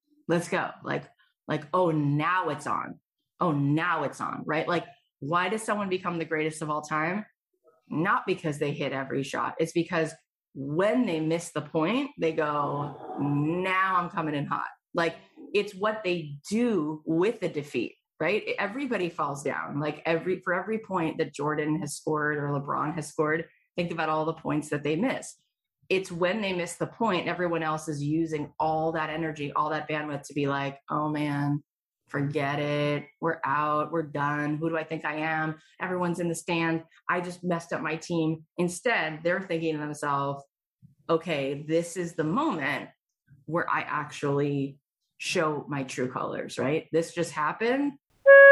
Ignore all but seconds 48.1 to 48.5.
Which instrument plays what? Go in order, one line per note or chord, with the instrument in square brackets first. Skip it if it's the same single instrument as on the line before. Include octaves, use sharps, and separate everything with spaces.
[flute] C#5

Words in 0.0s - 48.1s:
let's go. Like like oh now it's on. Oh now it's on right? Like why does someone become the greatest of all time? Not because they hit every shot. It's because when they miss the point they go now i'm coming in hot. Like it's what they do with the defeat, right? Everybody falls down. Like every for every point that Jordan has scored or LeBron has scored, think about all the points that they miss. It's when they miss the point, everyone else is using all that energy, all that bandwidth to be like, oh man, forget it. We're out. We're done. Who do I think I am? Everyone's in the stand. I just messed up my team. Instead, they're thinking to themselves, okay, this is the moment where I actually show my true colors, right? This just happened.